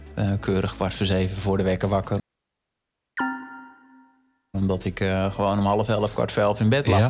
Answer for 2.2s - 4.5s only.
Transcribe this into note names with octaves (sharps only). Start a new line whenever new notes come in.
C4 A#5 F6 A6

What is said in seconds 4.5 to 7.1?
Omdat ik uh, gewoon om half elf, kwart voor elf in bed lag.